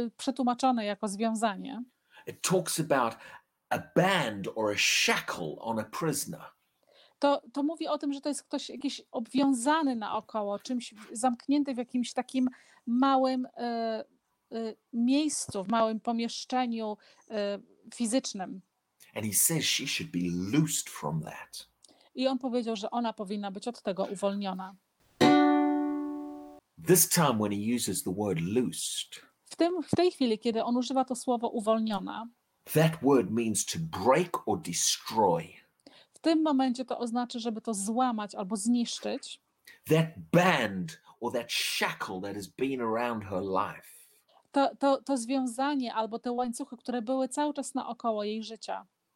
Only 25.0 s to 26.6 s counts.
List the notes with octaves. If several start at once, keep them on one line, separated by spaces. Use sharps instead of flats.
D4 F#4